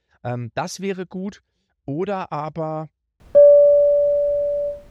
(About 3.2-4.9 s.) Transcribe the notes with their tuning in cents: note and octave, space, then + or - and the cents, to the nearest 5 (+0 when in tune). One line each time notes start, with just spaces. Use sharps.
D5 -25